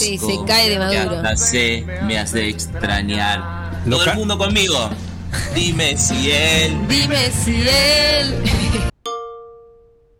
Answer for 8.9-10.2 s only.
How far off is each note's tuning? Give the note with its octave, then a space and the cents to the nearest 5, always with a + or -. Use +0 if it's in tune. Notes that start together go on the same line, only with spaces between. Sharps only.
A#4 -10 F5 +25 D6 +0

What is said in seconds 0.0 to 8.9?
Sí, se cae de maduro. hasta sé, me has de extrañar. Lo Todo el mundo conmigo. Dime si él Dime si él.